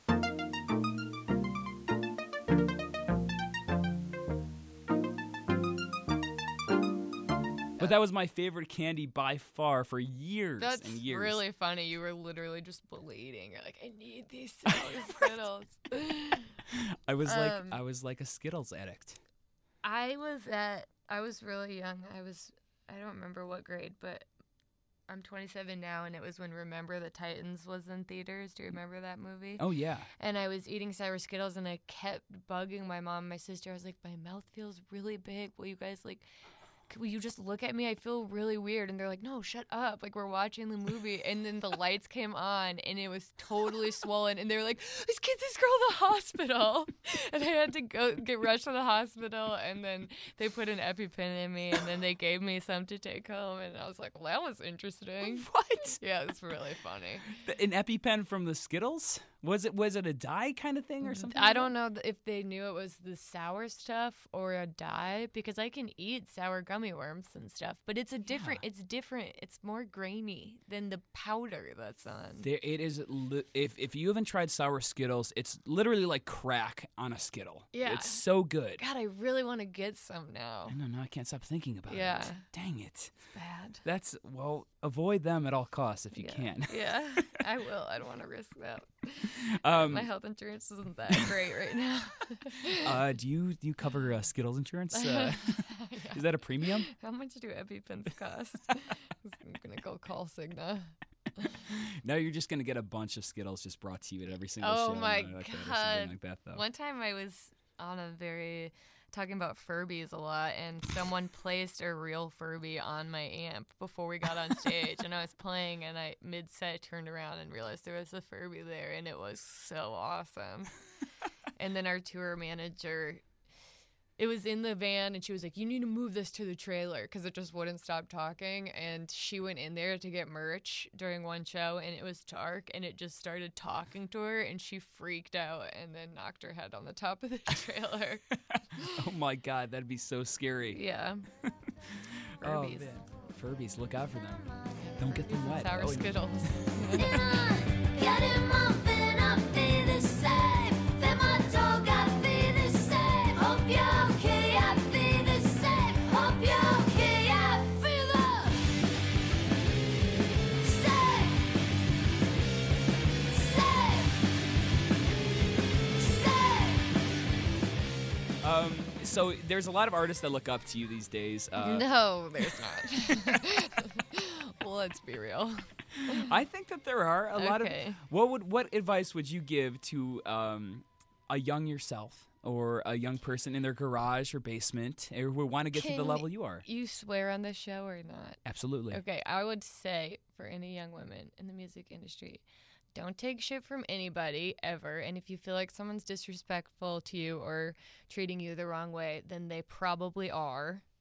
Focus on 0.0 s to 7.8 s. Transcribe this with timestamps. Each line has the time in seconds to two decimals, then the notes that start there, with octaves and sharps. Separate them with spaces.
0.09 F2 D#3 A#3 D#4 A5
0.23 F5
0.39 F5
0.53 A#5
0.68 A#2 A3 D#4 D6
0.84 D#6
0.98 F6
1.13 D6
1.28 D2 C3 G3 A#3 F4 A#5
1.44 C6
1.55 D6
1.66 C6
1.88 A#2 A3 D4 F4 A#5
2.03 A5
2.18 D#5
2.33 D5
2.48 D#2 D3 F3 A#3 D4 A#4
2.58 A#4
2.68 C5
2.79 D#5
2.94 D#5
3.08 C2 A#2 F3
3.29 A5
3.39 G5
3.54 A#5
3.68 F2 D3 F3 A5
3.84 G5
4.13 C5
4.28 D#2 D#3 A#3
4.88 A2 F3 A#3 D#4 A#4
5.04 C5
5.18 A5
5.34 A5
5.48 G2 F3 C4 F4
5.64 D#6
5.78 F6
5.93 D#6
6.08 D#2 D#3 A#3 D6
6.23 A#5
6.38 A5
6.48 A#5
6.59 D6
6.68 A2 G3 A#3 D4 F4 F6
6.83 D#6
7.13 D#6
7.29 D#2 D3 A3 D4 F4 C6
7.44 A#5
7.58 A5